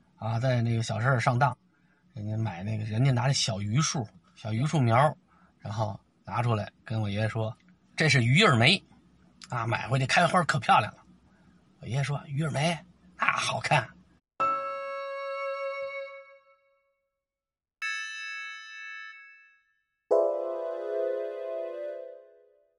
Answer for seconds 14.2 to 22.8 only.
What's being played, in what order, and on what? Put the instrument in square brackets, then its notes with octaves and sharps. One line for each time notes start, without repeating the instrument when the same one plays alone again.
[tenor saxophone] C#5 [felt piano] E6
[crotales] E6 G#6 A6 C#7 E7
[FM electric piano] F4 G#4 B4 C5 D5 E5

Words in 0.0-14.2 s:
啊，在那个小事上当，人家买那个，人家拿那小榆树、小榆树苗，然后。拿出来跟我爷爷说：“这是榆儿梅，啊，买回去开花可漂亮了。”我爷爷说：“鱼儿梅啊，好看，